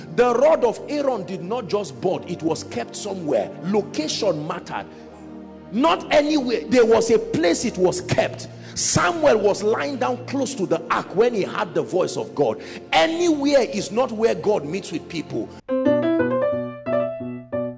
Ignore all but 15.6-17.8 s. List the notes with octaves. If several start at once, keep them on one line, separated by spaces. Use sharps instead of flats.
C4
B2 D4
E4
B2 B4
C5
D5
B2
B2 E5
D5
E5
B2
B2 D5